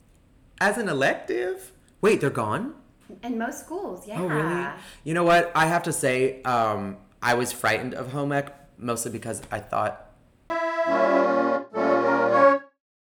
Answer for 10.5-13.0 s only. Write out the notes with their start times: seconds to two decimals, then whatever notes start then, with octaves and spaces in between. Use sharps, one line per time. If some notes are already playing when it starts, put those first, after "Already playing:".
Already playing: E4 E5
10.86 A#2 G3 C#4 F4
11.72 A#2 G3 A3 C#4 F4 A4
12.01 A#3 A#4
12.30 C#4 C#5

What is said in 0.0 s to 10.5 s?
As an elective? Wait, they're gone? In most schools, yeah. Oh, really? You know what? I have to say, um, I was frightened of home ec mostly because I thought